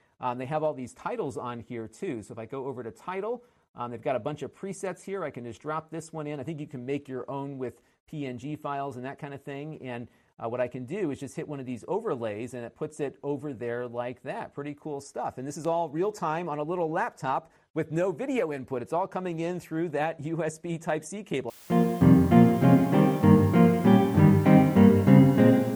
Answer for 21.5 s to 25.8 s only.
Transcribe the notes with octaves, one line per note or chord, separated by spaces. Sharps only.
F3 A#3 F4
F2 C3 D#3 G3
A#2 F3 A#3 F4
C3 F3 G#3 C#4 F4
D#3 G3 C4 G4
G2 D#3 A#3
F3 A#3 F4
A#2 G3 C#4 G4
G2 D#3 G3
D#3 G3 C4 D#4 G4
G2 G3 A#3
C#3 G3 C4
A#2 G#3 C4